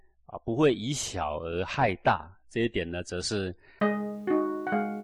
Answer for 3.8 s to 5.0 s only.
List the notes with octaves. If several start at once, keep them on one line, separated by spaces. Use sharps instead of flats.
G#3 D#5
D#4 F#4
F#5
G#3 F5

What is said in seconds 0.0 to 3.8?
啊，不会以小而害大。这一点呢，则是